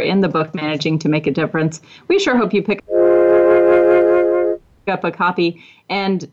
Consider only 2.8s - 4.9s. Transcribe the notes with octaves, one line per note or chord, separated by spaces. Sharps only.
F4 G#4 C5 D#5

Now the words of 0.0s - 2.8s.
in the book Managing to Make a Difference. We sure hope you pick